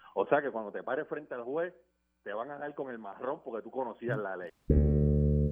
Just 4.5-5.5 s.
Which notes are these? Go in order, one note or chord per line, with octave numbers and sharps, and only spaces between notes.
D2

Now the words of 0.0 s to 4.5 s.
O sea que cuando te pares frente al juez, te van a dar con el marrón porque tú conocías la ley.